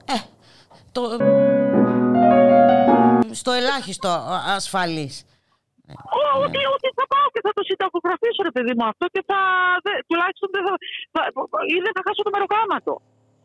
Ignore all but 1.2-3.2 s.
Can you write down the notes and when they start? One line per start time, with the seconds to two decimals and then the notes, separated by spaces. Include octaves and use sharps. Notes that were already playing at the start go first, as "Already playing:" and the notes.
Already playing: C#3 G#3 B3 B4 C#5
1.73 B2 G#3 B3
2.14 F5
2.23 D#5
2.31 C#5
2.49 F5
2.69 F#5
2.87 B2 A#3 G#5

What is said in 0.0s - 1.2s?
ε, το,